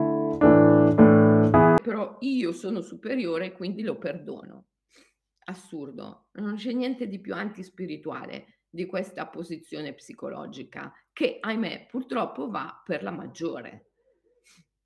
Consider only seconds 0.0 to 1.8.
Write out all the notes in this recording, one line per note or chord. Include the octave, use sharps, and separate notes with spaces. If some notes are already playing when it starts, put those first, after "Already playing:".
Already playing: D3 A3 E4 A4
A2 E3 A3 D4
A2 E3 A3 D4
E3 B3 E4 G#4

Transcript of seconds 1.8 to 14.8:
però io sono superiore, quindi lo perdono. Assurdo, non c'è niente di più antispirituale di questa posizione psicologica che, ahimè, purtroppo va per la maggiore.